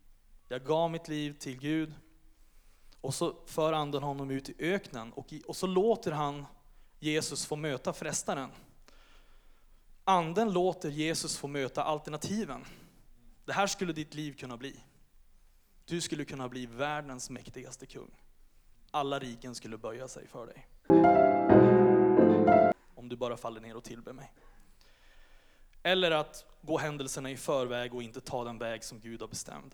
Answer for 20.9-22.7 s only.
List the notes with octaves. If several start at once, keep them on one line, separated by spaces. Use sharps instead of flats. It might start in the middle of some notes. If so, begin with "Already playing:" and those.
Already playing: C3 E3 G3 C4 E4 G#5
F5
E5
C2 B2 G#3 C4 D#5
G#2 F3 A3 C4
F5
E5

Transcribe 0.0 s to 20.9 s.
Jag gav mitt liv till Gud och så för anden honom ut i öknen och, i, och så låter han Jesus få möta frestaren. Anden låter Jesus få möta alternativen. Det här skulle ditt liv kunna bli. Du skulle kunna bli världens mäktigaste kung. Alla riken skulle böja sig för dig